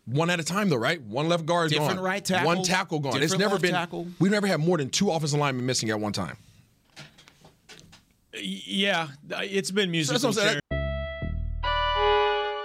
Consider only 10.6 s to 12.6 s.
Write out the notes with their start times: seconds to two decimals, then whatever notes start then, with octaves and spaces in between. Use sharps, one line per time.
10.71 C#2 E5
11.22 D#1
11.64 D5 B5 F#6
11.96 G#4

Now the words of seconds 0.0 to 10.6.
one at a time though, right? One left guard Different gone. right tackle, One tackle gone. It's different never left been. tackle. We've never had more than two offensive linemen missing at one time. Yeah, it's been So musical that's what I'm saying.